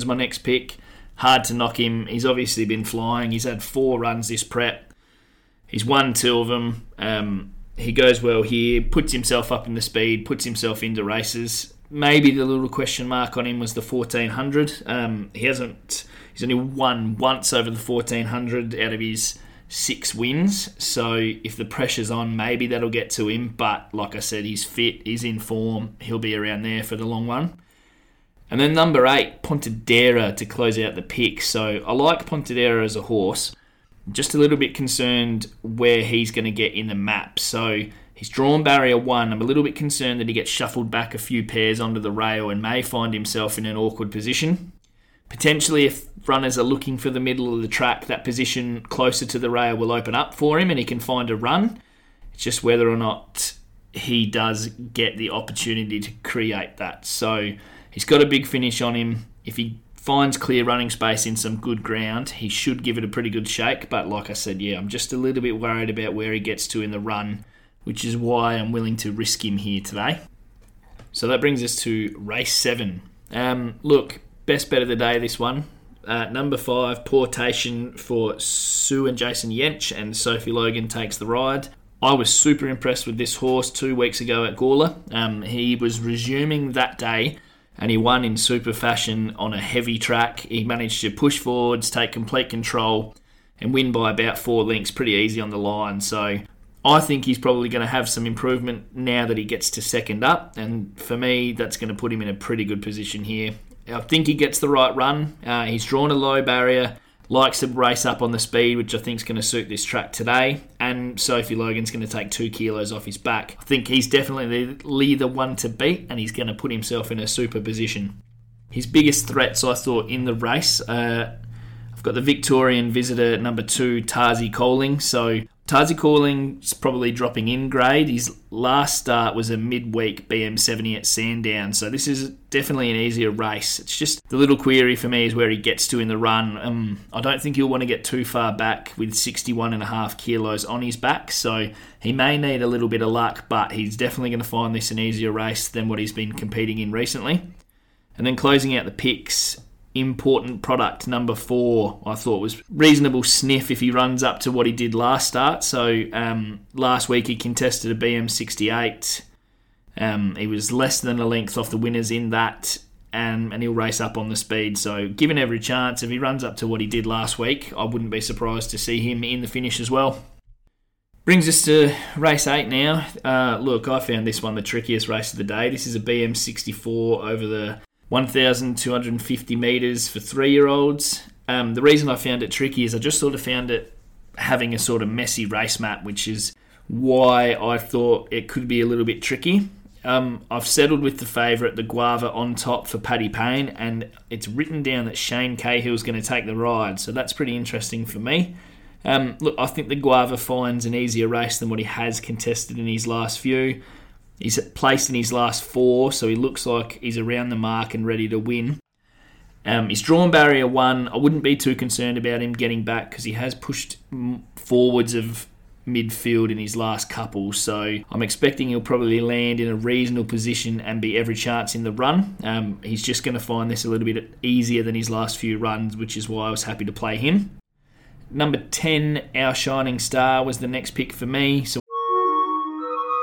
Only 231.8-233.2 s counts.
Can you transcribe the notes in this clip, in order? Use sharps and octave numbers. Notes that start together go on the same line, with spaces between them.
A#4 C#6
F#4
D#4
D#4
D#4
B4 E6
D#6
B4 C#6
D#6